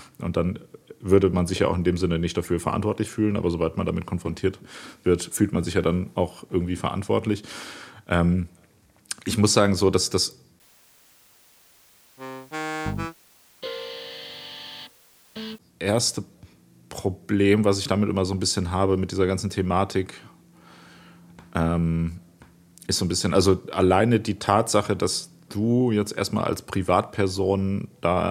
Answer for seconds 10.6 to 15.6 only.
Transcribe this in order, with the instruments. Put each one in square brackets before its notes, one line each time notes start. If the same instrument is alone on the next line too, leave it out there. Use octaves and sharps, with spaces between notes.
[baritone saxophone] C3
D#3
[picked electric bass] G1
[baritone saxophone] E3
[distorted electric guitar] B3 D4 [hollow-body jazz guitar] A#4 C5
[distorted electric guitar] E2 E4 [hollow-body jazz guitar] A3